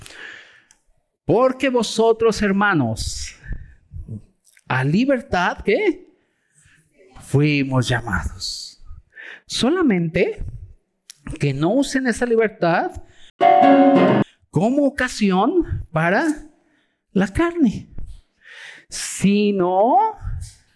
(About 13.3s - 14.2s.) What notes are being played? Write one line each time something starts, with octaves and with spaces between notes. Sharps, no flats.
F#4 D5 F5 F#5
C4 C#4 F#4 C#5 F#5
F#3 F4 F#4 G#4 A#4 D#5
A2 C3 D#3 G#3 A3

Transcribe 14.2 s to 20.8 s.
como ocasión para la carne, sino